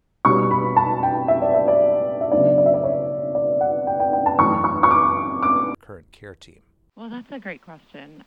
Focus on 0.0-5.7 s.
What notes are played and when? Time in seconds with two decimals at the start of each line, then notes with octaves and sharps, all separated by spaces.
0.25 B2 G3 C#4 C#6
0.51 B5
0.76 A5
1.03 G5
1.28 E5
1.42 D5
1.54 E5
1.68 D5
2.21 E5
2.31 C#3 F#3 B3 D4 D5
2.58 D5
2.66 E5
2.74 D5
2.83 C#5
3.35 D5
3.61 F#5
3.87 G5
4.00 G5
4.13 G5
4.26 A5
4.38 F#2 E3 A3 C#4 C#6
4.64 C#6
4.83 C#6
4.91 D6
5.42 D6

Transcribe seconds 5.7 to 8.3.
current care team? Well, that's a great question.